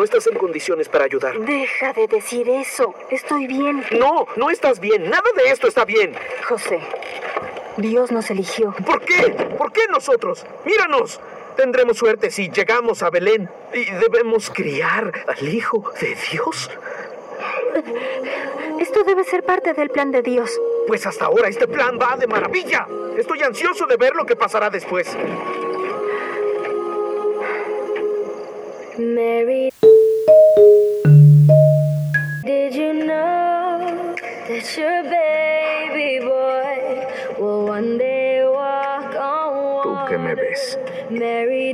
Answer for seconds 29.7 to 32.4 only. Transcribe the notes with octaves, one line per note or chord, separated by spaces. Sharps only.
A4
D#5
G#4
D3
D#5
G#6